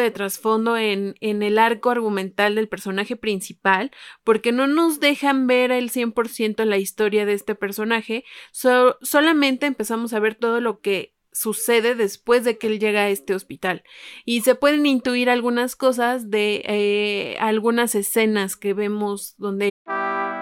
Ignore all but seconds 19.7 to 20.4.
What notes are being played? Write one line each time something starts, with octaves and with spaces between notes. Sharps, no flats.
G3 B3 E4 G4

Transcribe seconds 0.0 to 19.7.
de trasfondo en, en el arco argumental del personaje principal porque no nos dejan ver el 100% la historia de este personaje solamente empezamos a ver todo lo que sucede después de que él llega a este hospital. Y se pueden intuir algunas cosas de eh, algunas escenas que vemos donde